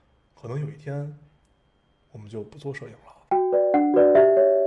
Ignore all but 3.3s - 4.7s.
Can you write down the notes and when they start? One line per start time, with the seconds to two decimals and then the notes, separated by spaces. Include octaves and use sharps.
3.31 F#4 G5
3.52 B4 D5
3.74 D4 F#5
3.94 F#4 B4 D5
4.15 G4 E5
4.37 C#5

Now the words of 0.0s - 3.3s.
可能有一天我们就不做摄影了。